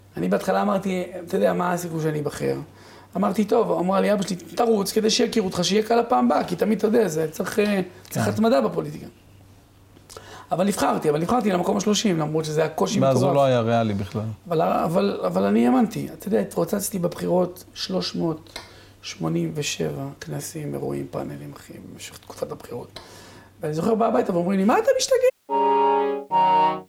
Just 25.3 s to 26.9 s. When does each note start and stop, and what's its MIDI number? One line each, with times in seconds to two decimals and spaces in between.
25.51 26.20 55
25.51 26.20 61
25.51 26.20 68
25.51 26.00 82
26.32 26.76 42
26.32 26.76 51
26.32 26.76 54
26.32 26.67 82